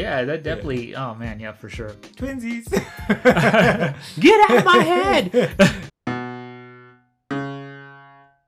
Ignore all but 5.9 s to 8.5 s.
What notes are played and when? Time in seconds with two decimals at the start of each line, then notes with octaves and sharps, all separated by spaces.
6.07 B2
7.31 C#3